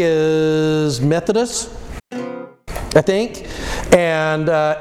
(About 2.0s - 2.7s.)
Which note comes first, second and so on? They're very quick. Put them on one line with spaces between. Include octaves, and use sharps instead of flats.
B3 C#3 F3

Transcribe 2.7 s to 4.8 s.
I think, and uh,